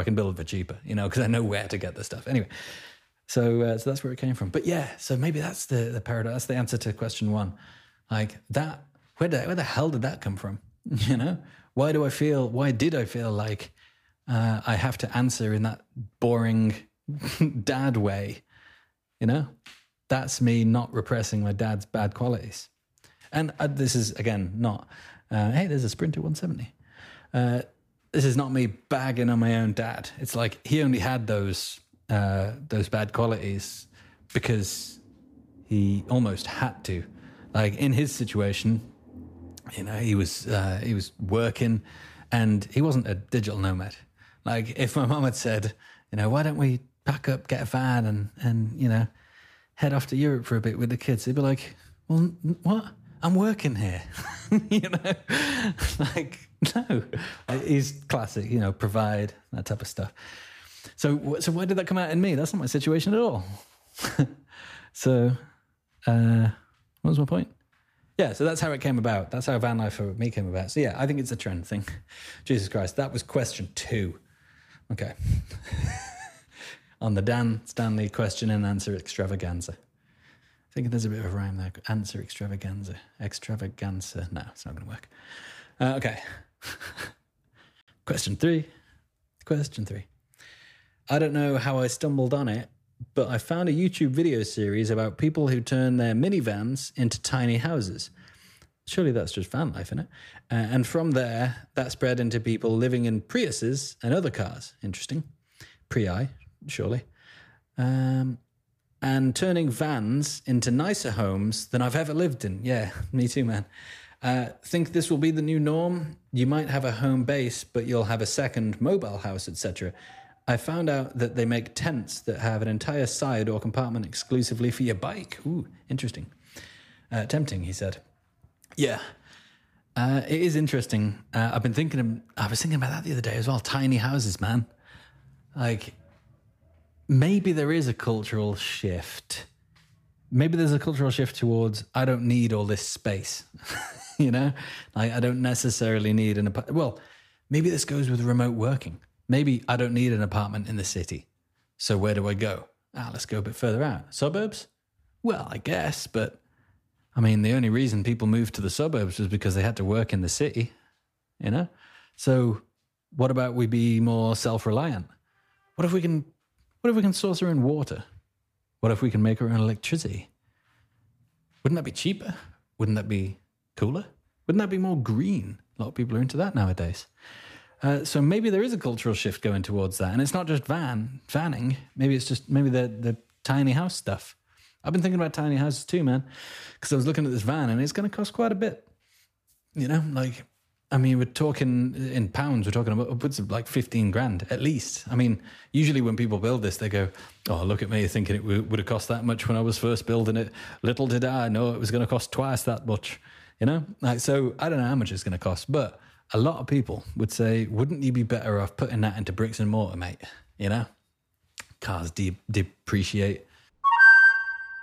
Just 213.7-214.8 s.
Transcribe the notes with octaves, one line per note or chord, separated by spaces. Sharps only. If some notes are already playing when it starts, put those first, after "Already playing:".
C#6
A#5
G6